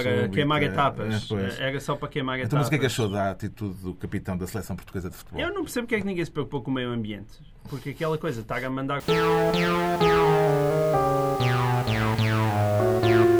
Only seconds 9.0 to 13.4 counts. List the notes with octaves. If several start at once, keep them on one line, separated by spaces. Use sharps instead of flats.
E3 A4
F3
E3 G#4
D#3
D3
D#3
C#3 G4
B2
A2
A2
G#2
A2 F#4
A2 F4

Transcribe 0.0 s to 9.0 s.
súbita. queimar etapas. É, pois. Era só para queimar etapas. Então, mas o que é que achou da atitude do capitão da seleção portuguesa de futebol? Eu não percebo porque é que ninguém se preocupou com o meio ambiente. Porque aquela coisa, estar a mandar